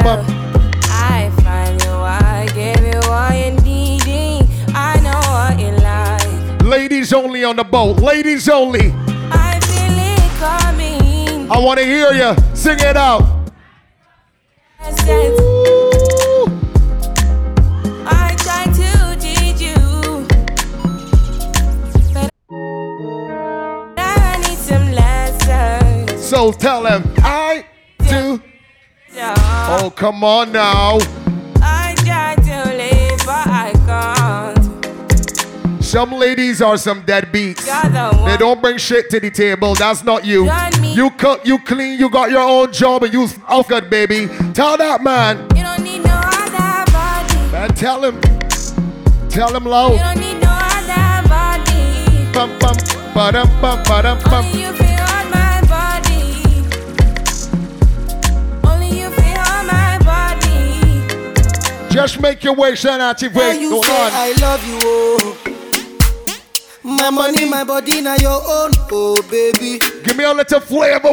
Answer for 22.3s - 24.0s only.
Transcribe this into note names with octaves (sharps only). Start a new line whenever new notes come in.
E3 C#4 G#4 A#5
D#3 A3 A#5
E2 A3 D#4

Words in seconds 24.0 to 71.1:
I need some lessons. So tell them I do. Oh, come on now. I try to live, but I can't. Some ladies are some deadbeats. The. They don't bring shit to the table. That's not you. You cook, you clean, you got your own job, and you off good, baby. Tell that man. You don't need no other body. Man, tell him. Tell him You low. don't need no other body. Bum, bum, ba-dum, bum, ba-dum, bum. Just make your out your Why way. you Go say on. I love you, oh. My money, my body, now your own, oh baby. Give me a little flavor